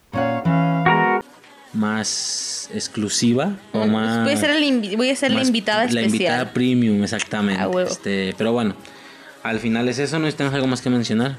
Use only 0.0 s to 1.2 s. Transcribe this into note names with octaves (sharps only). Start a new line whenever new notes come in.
A#2 C#4 C#5 F5 F#5
E3 C#4 F5
G#3 B3 F#4 A#4 A#5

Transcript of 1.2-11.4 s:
más exclusiva o más voy a ser, el voy a ser la invitada la especial. invitada premium, exactamente. A huevo. Este, pero bueno, al final es eso, ¿no tienes algo más que mencionar?